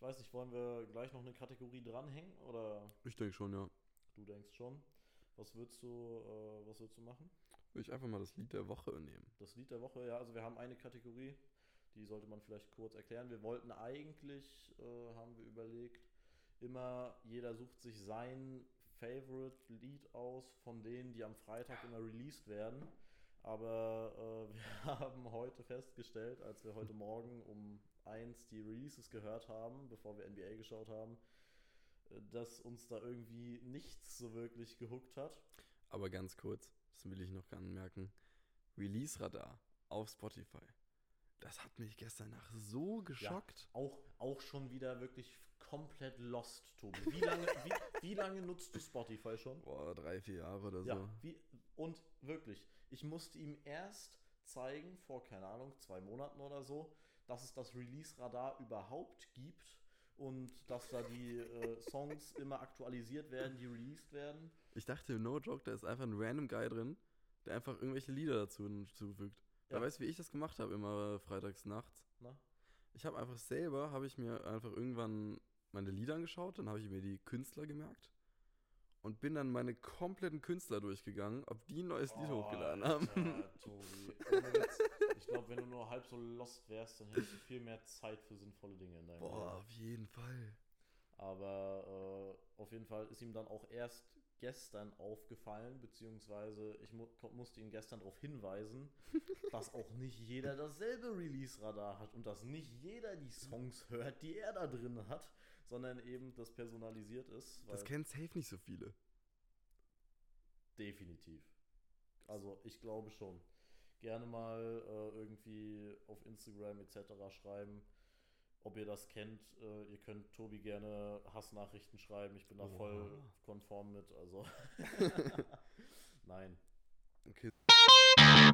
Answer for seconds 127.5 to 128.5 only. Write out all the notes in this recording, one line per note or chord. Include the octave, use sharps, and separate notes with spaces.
A#4
C5
D2
D2